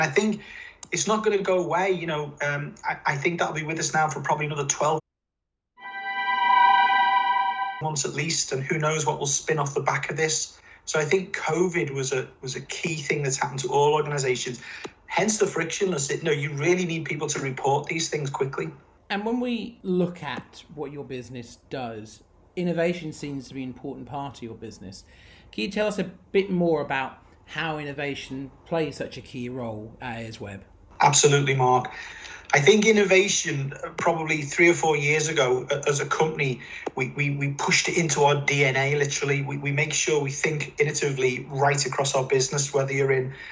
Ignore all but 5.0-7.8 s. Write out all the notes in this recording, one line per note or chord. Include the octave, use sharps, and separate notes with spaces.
G5 B5